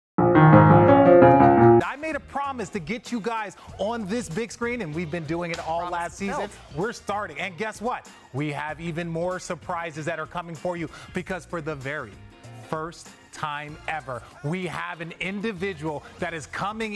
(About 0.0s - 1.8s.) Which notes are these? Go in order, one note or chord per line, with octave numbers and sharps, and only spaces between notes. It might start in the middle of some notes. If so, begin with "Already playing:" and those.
A#1
D#3
G#2
A#1
C#4
F3
C#3
C#2
A#2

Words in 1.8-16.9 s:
I made a promise to get you guys on this big screen, and we've been doing it all promise last season. We're starting. And guess what? We have even more surprises that are coming for you because for the very first time ever. We have an individual that is coming